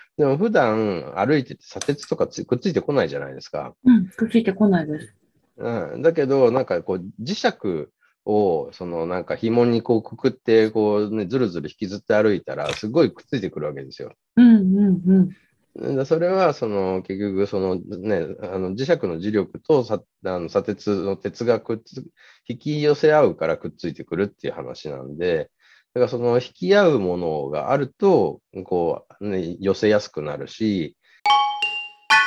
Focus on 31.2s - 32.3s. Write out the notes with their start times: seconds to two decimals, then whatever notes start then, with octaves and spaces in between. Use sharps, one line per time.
31.26 G#5 C#6
31.62 F7
32.10 A5 C#6 F#6 A6 B6 D#7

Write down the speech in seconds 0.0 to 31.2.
でも普段歩いてて砂鉄とかくっついてこないじゃないですか。うん、くっついてこないです。うん、だけど、なんかこう磁石を、そのなんか紐にこうくくって、こうね、ずるずる引きずって歩いたら、すごいくっついてくるわけですよ。うんうんうん。それは、その、結局、そのね、あの磁石の磁力とさあの砂鉄の鉄がくっつ、引き寄せ合うからくっついてくるっていう話なんで、だからその引き合うものがあると、こう、ね、寄せやすくなるし、